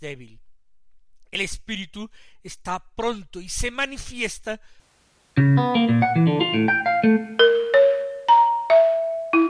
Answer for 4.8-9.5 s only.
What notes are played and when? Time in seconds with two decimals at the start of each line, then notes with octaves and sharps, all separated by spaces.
5.37 C#3
5.57 B3
5.75 A#3
5.89 A#2
6.02 F#5
6.16 E3
6.27 D3
6.41 F4
6.54 A2
6.68 G5
6.86 F5
7.04 A3
7.39 A#4
7.74 C#5
8.29 A#5
8.70 E5
9.33 E4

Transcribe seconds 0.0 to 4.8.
débil. El espíritu está pronto y se manifiesta